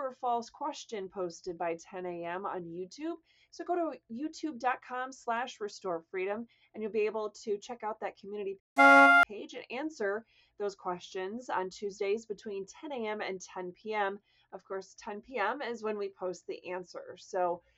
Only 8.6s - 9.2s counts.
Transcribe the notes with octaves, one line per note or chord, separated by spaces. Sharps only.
C#4 F5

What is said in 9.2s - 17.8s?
page and answer those questions on Tuesdays between 10 a.m. and 10 p.m. Of course, 10 p.m. is when we post the answer. So